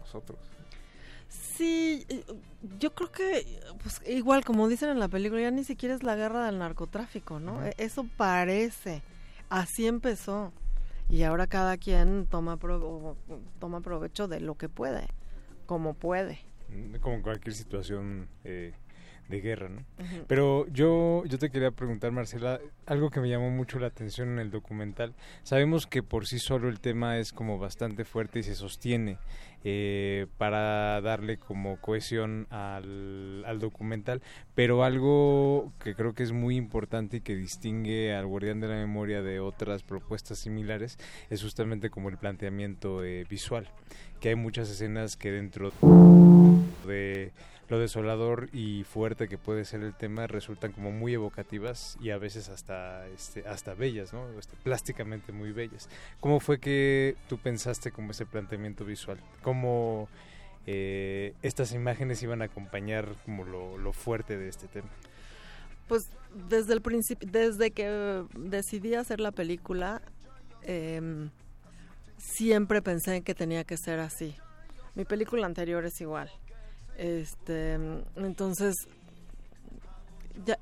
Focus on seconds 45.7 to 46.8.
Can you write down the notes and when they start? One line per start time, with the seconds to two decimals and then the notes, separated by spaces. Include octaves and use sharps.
45.83 D2 F3